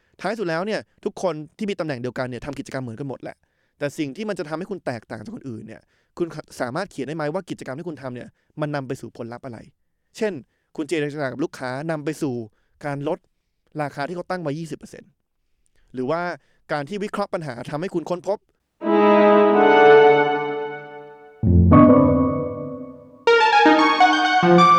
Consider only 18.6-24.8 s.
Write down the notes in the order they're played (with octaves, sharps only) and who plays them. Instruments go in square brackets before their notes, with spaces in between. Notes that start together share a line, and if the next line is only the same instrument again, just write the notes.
[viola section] G#3 D#4 E4
D3 A4 F#5
[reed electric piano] F2 A2
G#2 D3 B3 D4 D#5 C#6
C4 B4 D5
[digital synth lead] A#4
A5
G#5
D#4
C#6
F#5
G6
F#5
F3
D6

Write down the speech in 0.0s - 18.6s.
ท้ายสุดแล้วเนี่ยทุกคนที่มีตำแหน่งเดียวกันเนี่ยทำกิจกรรมเหมือนกันหมดแหละแต่สิ่งที่มันจะทำให้คุณแตกต่างจากคนอื่นเนี่ยคุณสามารถเขียนได้ไหมว่ากิจกรรมที่คุณทำเนี่ยมันนำไปสู่ผลลัพธ์อะไรเช่นคุณเจรจากับลูกค้านำไปสู่การลดราคาที่เขาตั้งไว้ 20%หรือว่า การที่วิเคราะห์ปัญหาทำให้คุณค้นพบ